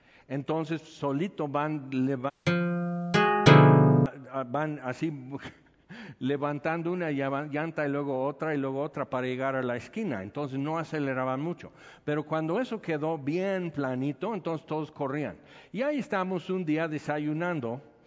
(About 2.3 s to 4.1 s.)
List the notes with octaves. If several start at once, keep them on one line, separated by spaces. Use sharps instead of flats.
F3
G#3 F#4 D#5
B2 D3 F3 D#4 E4 G#4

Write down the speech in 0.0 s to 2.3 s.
entonces solito van,